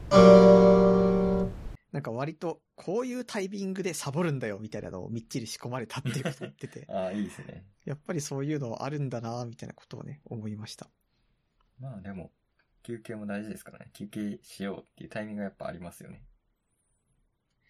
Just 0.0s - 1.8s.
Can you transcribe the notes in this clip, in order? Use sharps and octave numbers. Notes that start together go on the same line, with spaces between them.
A#2 F#3 G3 D4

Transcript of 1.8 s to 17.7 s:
なんか割とこういうタイミングでサボるんだよみたいなのをみっちり仕込まれたっていうことを言ってて、 ああ、いいですね。やっぱりそういうのあるんだなみたいなことをね、思いました。まあでも、休憩も大事ですからね。休憩しようっていうタイミングがやっぱありますよね。